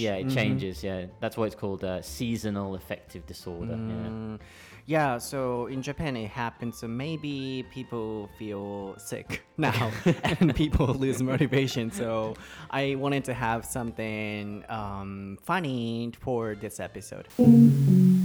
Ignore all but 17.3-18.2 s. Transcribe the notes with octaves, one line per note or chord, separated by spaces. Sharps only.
B3
C#3 A#3
C#3
F#3